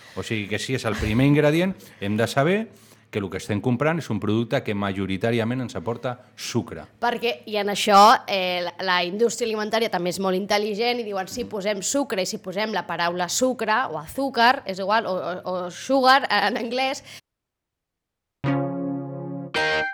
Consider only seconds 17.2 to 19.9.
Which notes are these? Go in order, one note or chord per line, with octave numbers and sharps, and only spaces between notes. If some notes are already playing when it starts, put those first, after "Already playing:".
C#3 F3 C#4
A#3 D#4 G5 C7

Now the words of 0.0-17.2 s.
O sigui que si és el primer ingredient, hem de saber que el que estem comprant és un producte que majoritàriament ens aporta sucre. Perquè, i en això, eh, la, la indústria alimentària també és molt intel·ligent i diuen si posem sucre i si posem la paraula sucre o azúcar, és igual, o, o, o sugar en anglès,